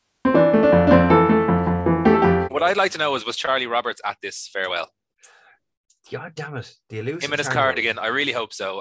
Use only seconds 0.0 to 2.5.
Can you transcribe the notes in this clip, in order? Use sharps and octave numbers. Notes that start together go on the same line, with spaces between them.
C4
E3 D4
A3
D4
F2
D4
F2 C4
E3 A4
A3 A4
F2
F2
E3
A3 G4
A4
F2 G4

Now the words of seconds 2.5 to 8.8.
What I'd like to know is was Charlie Roberts at this farewell? God damn it. The elusive Him and his cardigan. I really hope so.